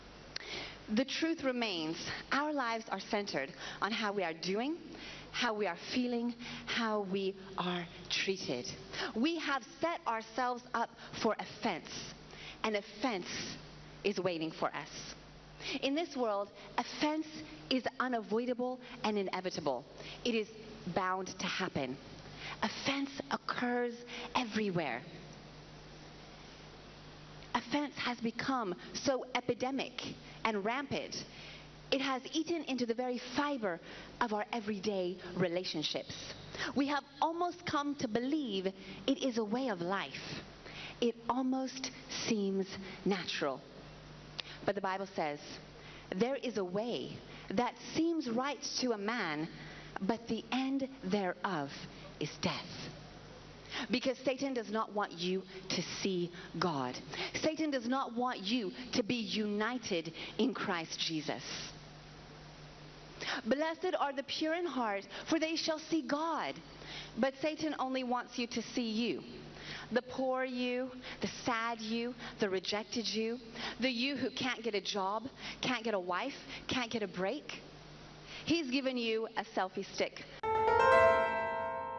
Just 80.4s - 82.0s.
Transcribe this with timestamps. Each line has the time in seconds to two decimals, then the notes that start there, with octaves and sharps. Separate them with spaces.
80.43 A4
80.55 A4
80.67 A#4
80.79 C5
80.92 E5